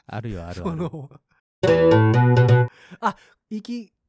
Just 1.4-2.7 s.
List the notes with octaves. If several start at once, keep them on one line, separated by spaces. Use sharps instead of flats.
F#3
E2 E3
A2
B2
B2
B2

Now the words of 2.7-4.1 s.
あ、息、